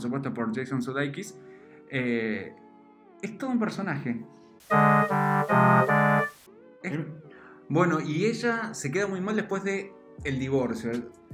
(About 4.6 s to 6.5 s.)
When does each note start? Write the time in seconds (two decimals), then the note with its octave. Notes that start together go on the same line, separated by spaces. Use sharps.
4.71 D3 G#3 D#5
5.09 D3 G3
5.48 C3 F3 G#3 D#5
5.87 D3 G#3 D5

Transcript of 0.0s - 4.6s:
supuesto por Jason Sudeikis, eh, es todo un personaje.